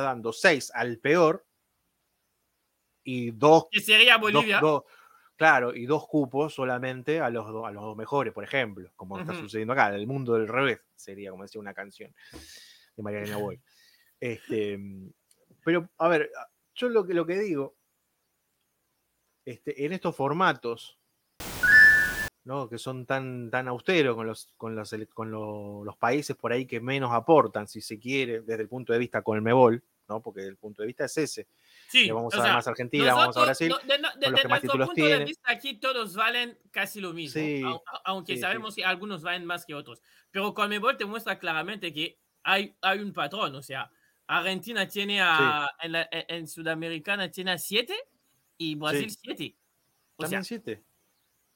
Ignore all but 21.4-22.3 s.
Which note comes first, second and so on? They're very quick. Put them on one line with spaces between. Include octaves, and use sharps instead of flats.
F#6 G#6 A6